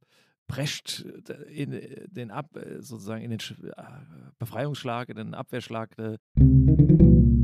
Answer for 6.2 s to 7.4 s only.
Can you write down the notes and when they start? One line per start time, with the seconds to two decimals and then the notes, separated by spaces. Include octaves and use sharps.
6.37 C#2 C3
6.68 D#3
6.79 D3 E3
6.89 D#3 F3
6.99 C2 A#2 E3 F#3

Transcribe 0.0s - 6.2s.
prescht in den Ab, sozusagen in den Befreiungsschlag, in den Abwehrschlag